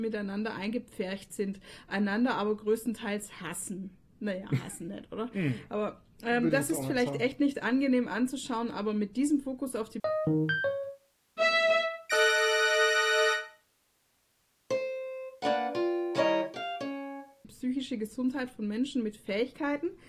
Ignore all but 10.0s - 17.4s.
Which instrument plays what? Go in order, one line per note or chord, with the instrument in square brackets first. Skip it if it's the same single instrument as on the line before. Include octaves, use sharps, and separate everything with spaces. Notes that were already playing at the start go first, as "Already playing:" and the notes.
[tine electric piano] D#5
D#3
G6
C#5
[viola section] E5
[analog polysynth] A4 D#5 F#6 A#6 D7
[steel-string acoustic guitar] C5
A#3 D4 B4 F#5
F4 G5
D#3 G3 E4 A#4 C#5 D#5
G4 F5
C#4